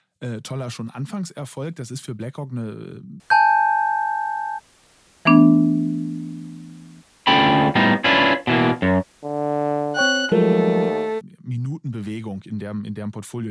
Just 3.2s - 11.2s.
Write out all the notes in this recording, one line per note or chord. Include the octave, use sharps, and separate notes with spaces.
G#5 A5 G6
E3 A3 B3 D4
D2 C#4 F4 A4 G5 B5
A2 G3 B3 D#4 F4
C#4 D4 E4 F4 B4
B2 E3 A#3
F#2
D3
C4 C#5 G5 F#6
D#2 F3 F#3 G#3 A3 A#4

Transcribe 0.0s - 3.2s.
äh, toller schon Anfangserfolg. Das ist für BlackRock eine äh,